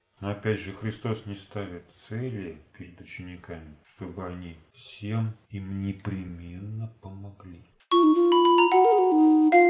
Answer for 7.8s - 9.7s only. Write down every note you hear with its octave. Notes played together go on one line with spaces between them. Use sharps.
F4 C#6
D#4
F4
B5
B5
A#5
F#4 F#5
A#4
G#4
F#4
D#4
F4 F5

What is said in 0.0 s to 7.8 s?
Но опять же, Христос не ставит цели перед учениками, чтобы они всем им непременно помогли.